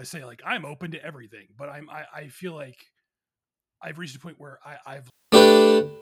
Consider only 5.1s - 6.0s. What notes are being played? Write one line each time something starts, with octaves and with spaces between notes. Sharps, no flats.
A3 D4 G4 B4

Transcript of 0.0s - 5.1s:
to say like i'm open to everything but i'm i, I feel like i've reached a point where I, i've